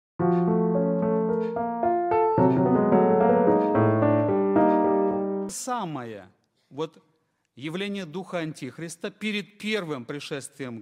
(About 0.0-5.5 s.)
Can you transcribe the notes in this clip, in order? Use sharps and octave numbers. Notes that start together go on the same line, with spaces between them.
F3 F#4
A3
C#4
A3
A#4
A#3
F4
A4
C3 F#3
F#3
B3
G#3
F#3 A3
A3
A#3
B3
G#3 D#4
A2
D4
G3
A#3 D#4
G3
G3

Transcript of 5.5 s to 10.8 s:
самое, вот явление Духа Антихриста перед первым пришествием